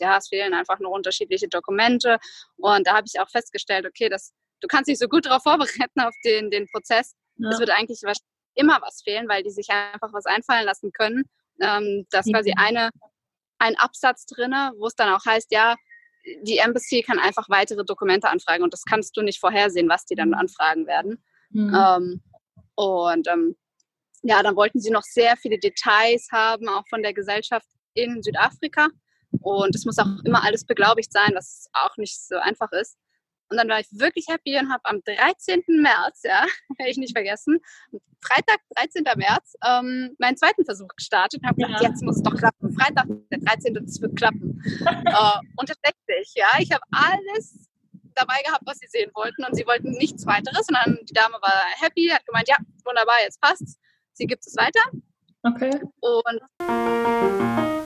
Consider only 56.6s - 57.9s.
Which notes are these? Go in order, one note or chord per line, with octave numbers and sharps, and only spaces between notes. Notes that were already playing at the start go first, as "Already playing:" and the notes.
Already playing: F4
A#3
A#4
A#3
G3
A#2
D#4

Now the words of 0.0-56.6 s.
ja, es fehlen einfach nur unterschiedliche Dokumente. Und da habe ich auch festgestellt, okay, das, du kannst dich so gut darauf vorbereiten auf den, den Prozess. Ja. Es wird eigentlich immer was fehlen, weil die sich einfach was einfallen lassen können. Ähm, da ist Mhm. quasi eine, ein Absatz drinne, wo es dann auch heißt, ja, die Embassy kann einfach weitere Dokumente anfragen und das kannst du nicht vorhersehen, was die dann anfragen werden. Hm. Ähm, und ähm, ja, dann wollten sie noch sehr viele Details haben, auch von der Gesellschaft in Südafrika. Und es muss auch immer alles beglaubigt sein, was auch nicht so einfach ist. Und dann war ich wirklich happy und habe am 13. März, ja, werde ich nicht vergessen, Freitag, 13. März, ähm, meinen zweiten Versuch gestartet und habe gedacht, Ja. jetzt muss es doch klappen. Freitag, der 13. das wird klappen. äh, und tatsächlich, ja, ich habe alles dabei gehabt, was sie sehen wollten und sie wollten nichts weiteres. Und dann die Dame war happy, hat gemeint, ja, wunderbar, jetzt passt's. Sie gibt es weiter. Okay. Und